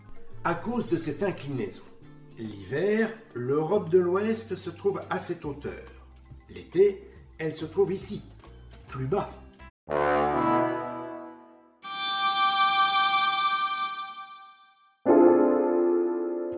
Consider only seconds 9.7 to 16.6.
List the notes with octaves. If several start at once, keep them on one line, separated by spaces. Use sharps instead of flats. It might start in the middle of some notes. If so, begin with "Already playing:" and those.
D2
B2 E4
G5 D6
C4 D4 E4 F4 G#4 A4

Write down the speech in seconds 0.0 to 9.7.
À cause de cette inclinaison, l'hiver, l'Europe de l'Ouest se trouve à cette hauteur. L'été, elle se trouve ici, plus bas.